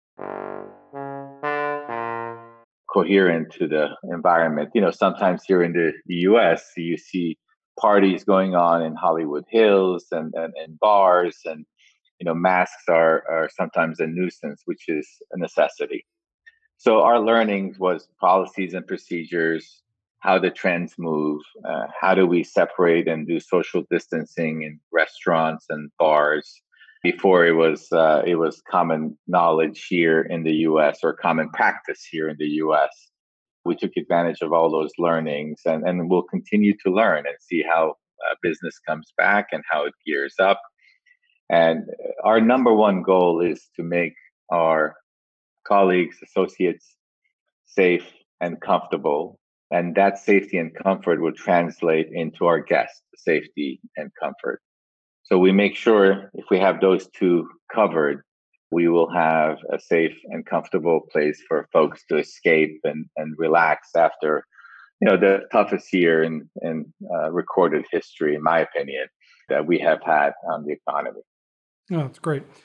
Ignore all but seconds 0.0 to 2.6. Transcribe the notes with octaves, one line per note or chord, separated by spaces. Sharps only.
G1
C#3
D3
A#2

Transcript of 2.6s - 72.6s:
coherent to the environment. You know, sometimes here in the, US, you see parties going on in Hollywood Hills and, and, and bars, and you know, masks are, are sometimes a nuisance, which is a necessity. So our learning was policies and procedures, how the trends move, uh, how do we separate and do social distancing in restaurants and bars, before it was uh, it was common knowledge here in the U.S. or common practice here in the U.S. We took advantage of all those learnings, and and we'll continue to learn and see how uh, business comes back and how it gears up. And our number one goal is to make our colleagues, associates safe and comfortable. And that safety and comfort will translate into our guests' safety and comfort. So we make sure if we have those two covered, we will have a safe and comfortable place for folks to escape and, and relax after, you know, the toughest year in, in uh, recorded history, in my opinion, that we have had on the economy. Oh, that's great.